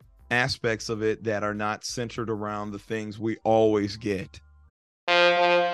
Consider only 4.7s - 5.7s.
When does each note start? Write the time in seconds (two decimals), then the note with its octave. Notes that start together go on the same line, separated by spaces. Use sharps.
5.08 F3
5.37 F3